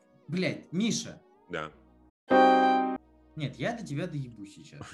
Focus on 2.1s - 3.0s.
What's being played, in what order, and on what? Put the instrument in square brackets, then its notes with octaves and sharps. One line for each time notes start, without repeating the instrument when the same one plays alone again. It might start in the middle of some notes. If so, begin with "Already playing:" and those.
[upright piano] G3 C4 D#4 F#4 C5 [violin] G5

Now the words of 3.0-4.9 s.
Нет, я до тебя доебу сейчас.